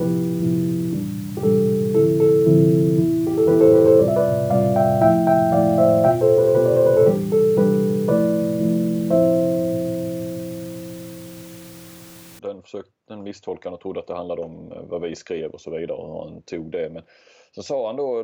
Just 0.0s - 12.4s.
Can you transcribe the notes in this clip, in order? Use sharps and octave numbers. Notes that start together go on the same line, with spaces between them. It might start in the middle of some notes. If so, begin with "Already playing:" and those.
Already playing: C3 F3 B3 E4 G4 B4
C3 F3 B3 E4
E3 G3 D4
G4
E3 G3 D4 A4
D3 F3 C4 E4 A4
A4
D3 F3 C4 E4
E3 B3 E4
G4
A4
E3 B3 E4 G4 B4
A4 C5
G4 B4
A4 C5
C3 G3 C4 F4 D5
E5
B4 D5
C3 G3 C4 F4 D5 F5
E5 G5
F3 A3 E4 E5 G5
E5 G5
F3 A3 E4 D5 F5
C5 E5
B2 B3 F4 E5 G5
A4 C5
G4 B4
C5
B2 B3 F4 G4 B4
D5
C5
B4
A4
E3 G3 D4 G4
A4
E3 G3 D4 G4 B4
F3 A3 E4 B4 D5
F3 A3 E4
F3 C4 E4 C5 E5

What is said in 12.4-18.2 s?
den, försökte, den misstolkade och trodde att det handlade om eh, vad vi skrev och så vidare och hur han tog det. Men så sa han då,